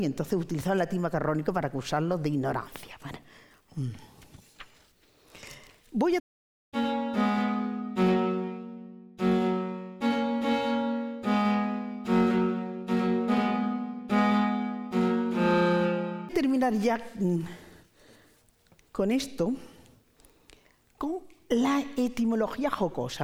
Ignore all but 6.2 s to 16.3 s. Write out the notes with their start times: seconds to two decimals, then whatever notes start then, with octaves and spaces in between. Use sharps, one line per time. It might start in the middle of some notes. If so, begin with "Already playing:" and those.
6.74 A#3 C#4
7.15 G#3 B3
7.97 F#3 A#3
9.20 F#3 A#3
10.02 A#3 C#4
10.43 A#3 C#4
11.24 G#3 B3
12.06 F#3 A#3
12.88 F#3 A#3
13.29 G#3 B3
14.10 G#3 B3
14.92 F#3 A#3
15.34 F3 G#3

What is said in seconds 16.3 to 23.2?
terminar ya mm, con esto, con la etimología jocosa.